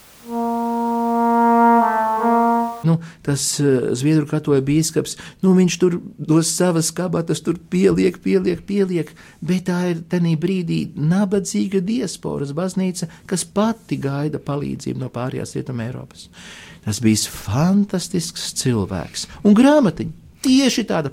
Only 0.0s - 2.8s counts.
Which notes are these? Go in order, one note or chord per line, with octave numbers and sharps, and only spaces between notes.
A#3
A3
A#3